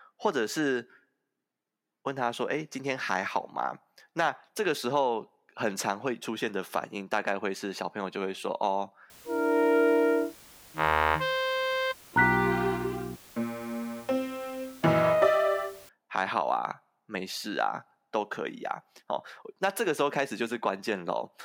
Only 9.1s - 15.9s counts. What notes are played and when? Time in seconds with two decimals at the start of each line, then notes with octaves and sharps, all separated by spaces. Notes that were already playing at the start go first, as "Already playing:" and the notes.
9.27 D4 E4 A#4
10.76 D#2
11.20 C5
12.16 B1 F4 G4 A#5 F#6 B6
13.36 A#2
14.09 C4
14.84 A#1 F#2 E3 D#5
15.22 G4 D5 E5